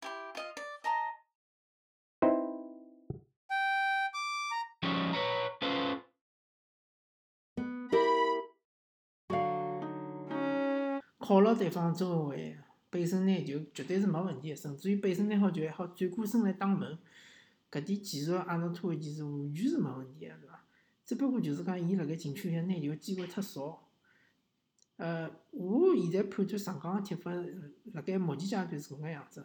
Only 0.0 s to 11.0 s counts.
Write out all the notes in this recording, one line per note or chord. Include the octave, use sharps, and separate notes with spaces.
E4 G4 C6
F4 D#5 F5
D5
D#5 A5 A#5 C6
C4 D#4 E4 B4 C5
G5
D6
A#5
F3 G3 G#3 C4 C#4 D#4
B4 C#5 A#5
C#4 F4 A4 B4 C5
B3
E4 G4 A#4 B5
D3 F#3 F#4 D5 F5
D#4
C#4 D#4 F#4